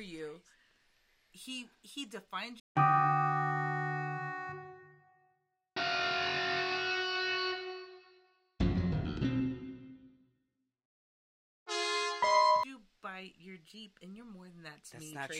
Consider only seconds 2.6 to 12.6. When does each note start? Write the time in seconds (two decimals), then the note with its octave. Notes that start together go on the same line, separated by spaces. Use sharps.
2.77 D3 F#4 G5 D6 D#6
5.77 F#4 F5
8.60 G#1 F#2 B2 F3
8.75 F2 F#3
8.91 D1 D#3
9.04 D2
9.21 B2 G#3 C4
11.69 F4 G#4
12.22 D#5 B5 C6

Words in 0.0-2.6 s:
you. He he defined